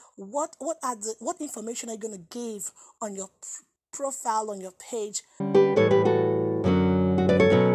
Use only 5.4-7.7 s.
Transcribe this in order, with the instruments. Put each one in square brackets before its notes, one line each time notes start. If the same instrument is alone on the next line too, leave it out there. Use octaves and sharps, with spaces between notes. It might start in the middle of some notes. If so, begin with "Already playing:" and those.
Already playing: [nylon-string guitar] D3 G3 C#4
G4 B4
A2 E3 G3 A4 C#5
G4 B4
F#4 A4
F#2 D3 F#3 C#4
F#4
B4 D5
A4 C#5
B2 F#3 C#4